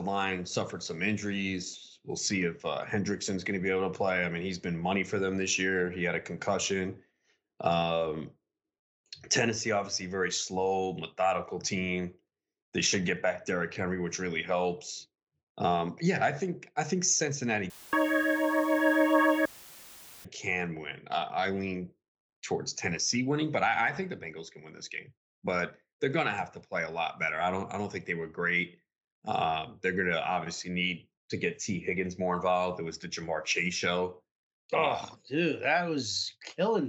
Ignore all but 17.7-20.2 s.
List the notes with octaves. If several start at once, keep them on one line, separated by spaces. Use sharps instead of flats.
D#4 C#5